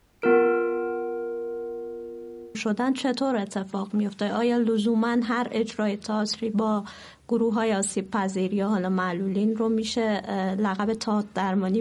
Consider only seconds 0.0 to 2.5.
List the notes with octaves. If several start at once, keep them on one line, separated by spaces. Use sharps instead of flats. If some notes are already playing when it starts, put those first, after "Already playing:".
B3 F4 A#4 D7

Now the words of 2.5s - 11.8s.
شدن چطور اتفاق میفته؟ آیا لزوما هر اجرای تاثری با گروه های آسیب پذیر یا حالا معلولین رو میشه لقب تا درمانی